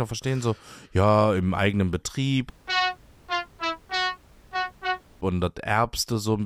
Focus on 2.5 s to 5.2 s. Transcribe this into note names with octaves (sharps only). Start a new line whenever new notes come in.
F#4
F4
E4
F#4
F#4
F#4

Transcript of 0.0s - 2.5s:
noch verstehen, so, ja, im eigenen Betrieb